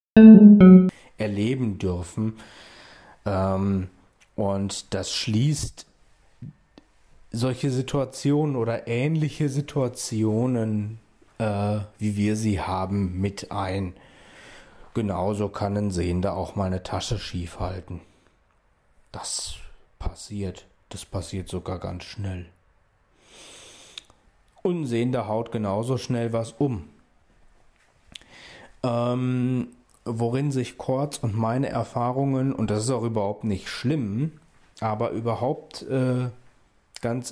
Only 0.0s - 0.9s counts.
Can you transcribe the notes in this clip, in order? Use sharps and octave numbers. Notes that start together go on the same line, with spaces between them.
A3
F#3
G#3
F#3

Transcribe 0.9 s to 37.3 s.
erleben dürfen. Ähm, und das schließt solche Situationen oder ähnliche Situationen, äh, wie wir sie haben, mit ein. Genauso kann ein Sehender auch mal eine Tasche schief halten. Das passiert. Das passiert sogar ganz schnell. Unsehender haut genauso schnell was um. Ähm, worin sich Kurz und meine Erfahrungen, und das ist auch überhaupt nicht schlimm, aber überhaupt äh, ganz